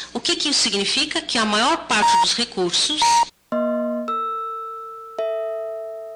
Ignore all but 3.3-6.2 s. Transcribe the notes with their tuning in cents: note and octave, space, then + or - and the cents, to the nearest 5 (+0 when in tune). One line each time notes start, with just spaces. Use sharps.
A#3 +35 D#5 +0 C6 +0
A4 +45 E6 +0
A4 +15 E5 +0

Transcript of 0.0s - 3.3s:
O que, que isso significa? Que a maior parte dos recursos